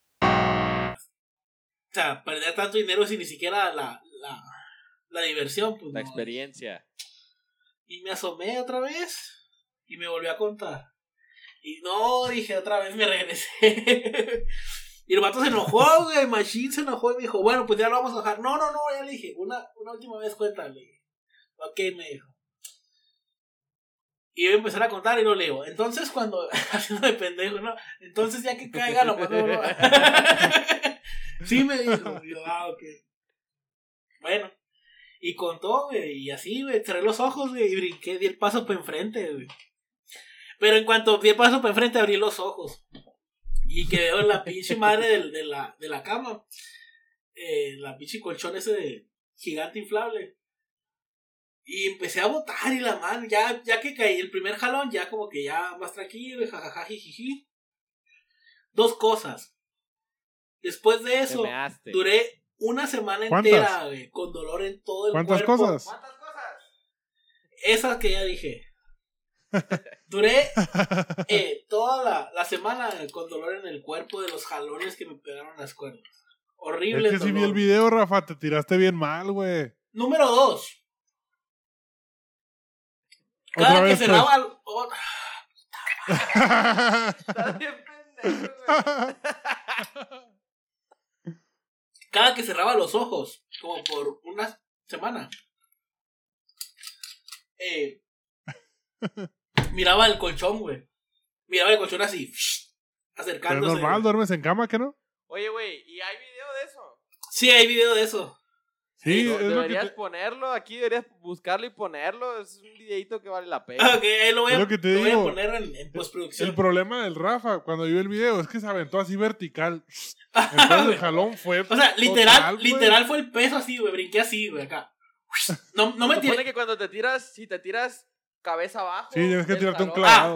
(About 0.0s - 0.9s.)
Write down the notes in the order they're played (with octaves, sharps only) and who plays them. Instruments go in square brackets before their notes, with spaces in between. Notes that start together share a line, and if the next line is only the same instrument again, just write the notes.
[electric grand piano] B1 G#2 F#4 G5 C#6